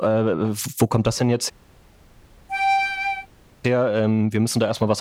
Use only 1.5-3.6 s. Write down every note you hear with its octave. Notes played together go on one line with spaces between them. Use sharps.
G5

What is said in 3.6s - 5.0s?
her? Ähm, wir müssen da erstmal was